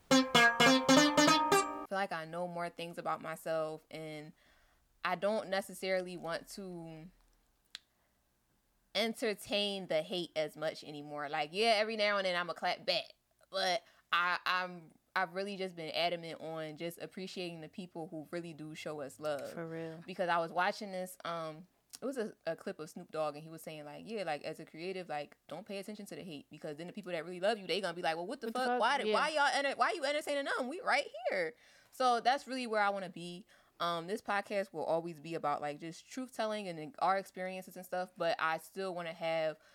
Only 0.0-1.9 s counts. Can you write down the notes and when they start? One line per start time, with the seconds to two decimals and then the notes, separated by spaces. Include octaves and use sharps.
0.11 C4
0.35 A#3
0.60 A#3
0.66 C4
0.89 C4
0.97 D4
1.17 D4
1.27 D#4
1.52 G4